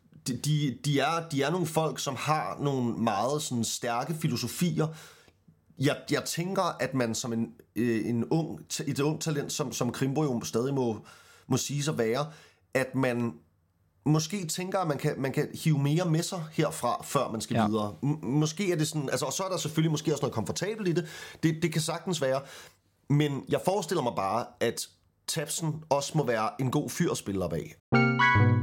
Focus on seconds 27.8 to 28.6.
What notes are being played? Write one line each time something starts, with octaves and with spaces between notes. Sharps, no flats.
C3 A#3 G4 F6 C#7
B5 C#6 F#6 G#6 B6 C#7
G#2 B2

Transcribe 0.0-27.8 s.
de, de, de, er, de er nogle folk, som har nogle meget sådan, stærke filosofier. Jeg, jeg tænker, at man som en, øh, en ung, et ung talent, som, som Krimbo jo stadig må, må sige sig være, at man måske tænker, at man kan, man kan hive mere med sig herfra, før man skal ja. Videre. M- måske er det sådan, altså, og så er der selvfølgelig måske også noget komfortabelt i det. det. Det kan sagtens være. Men jeg forestiller mig bare, at Tabsen også må være en god fyr at spille op af.